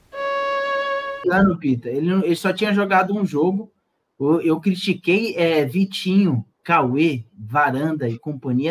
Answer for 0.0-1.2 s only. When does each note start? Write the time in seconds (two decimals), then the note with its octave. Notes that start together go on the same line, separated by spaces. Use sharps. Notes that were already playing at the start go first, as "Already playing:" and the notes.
0.15 C#5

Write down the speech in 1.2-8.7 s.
jogando, Pita. Ele, não- ele só tinha jogado um jogo. Eu, eu critiquei é, Vitinho, Cauê, Varanda e companhia.